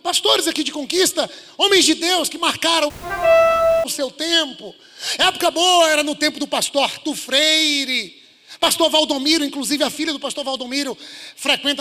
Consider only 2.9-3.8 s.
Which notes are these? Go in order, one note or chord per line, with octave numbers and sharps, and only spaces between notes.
F4
G4
F4
E5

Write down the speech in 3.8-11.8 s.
o seu tempo. Época boa era no tempo do pastor Arthur Freire, pastor Valdomiro, inclusive a filha do pastor Valdomiro frequenta